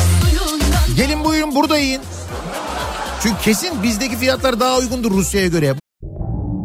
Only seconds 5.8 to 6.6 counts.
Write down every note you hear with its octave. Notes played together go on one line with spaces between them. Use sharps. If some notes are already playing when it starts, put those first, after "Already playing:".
F#1
A#1 G2 E3
G1 C#2 G#3 D4
A2 E3 F#3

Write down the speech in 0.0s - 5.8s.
Gelin buyurun burada yiyin. Çünkü kesin bizdeki fiyatlar daha uygundur Rusya'ya göre.